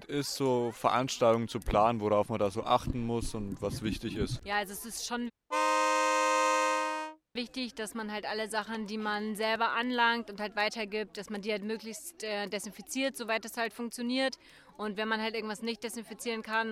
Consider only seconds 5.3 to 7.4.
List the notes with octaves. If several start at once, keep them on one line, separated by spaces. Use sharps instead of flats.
D#4 C5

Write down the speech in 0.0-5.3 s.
ist, so Veranstaltungen zu planen, worauf man da so achten muss und was wichtig ist. Ja, also es ist schon